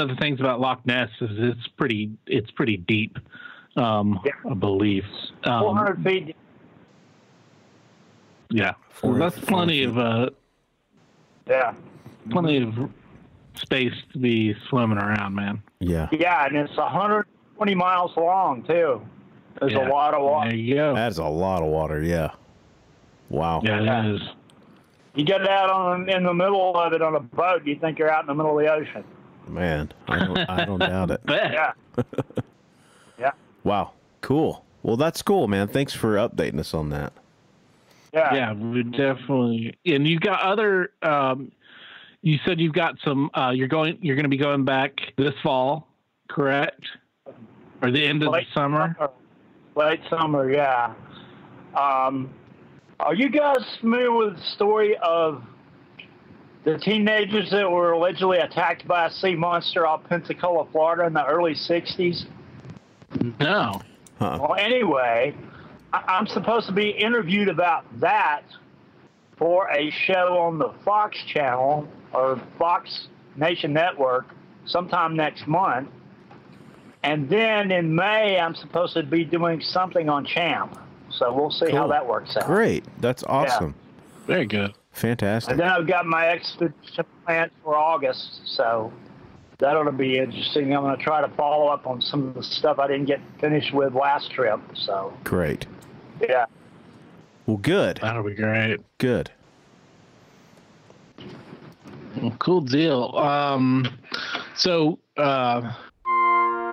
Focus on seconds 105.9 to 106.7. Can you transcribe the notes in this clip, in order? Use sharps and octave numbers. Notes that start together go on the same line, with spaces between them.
A#3 F4 C6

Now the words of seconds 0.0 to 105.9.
of the things about Loch Ness is it's pretty it's pretty deep. Um, Yeah. I believe. Four Um, hundred feet. yeah, so that's plenty of uh, Yeah, plenty of space to be swimming around, man. Yeah. yeah, and it's hundred twenty miles long too. There's Yeah. a lot of water. There you go. That's a lot of water, yeah. Wow. yeah, Yeah. it is. You get out on in the middle of it on a boat, you think you're out in the middle of the ocean. Man, I don't, I don't doubt it. Yeah, yeah, Wow. Cool. Well, that's cool, man. Thanks for updating us on that. yeah. yeah, we definitely. And you've got other. Um, you said you've got some. Uh, you're going. You're going to be going back this fall, correct? Or the end of the Late summer? Late summer, yeah. Um, are you guys familiar with the story of the teenagers that were allegedly attacked by a sea monster off Pensacola, Florida in the early 60s? No. Well, anyway, I- I'm supposed to be interviewed about that for a show on the Fox channel or Fox Nation Network sometime next month. And then in May, I'm supposed to be doing something on Champ. So we'll see how that works out. Great. That's awesome. Yeah. Very good. Fantastic. And then I've got my expedition planned for August. So that'll be interesting. I'm going to try to follow up on some of the stuff I didn't get finished with last trip. So, Great. yeah. Well, good. That'll be great. Good. Well, cool deal. Um, so uh,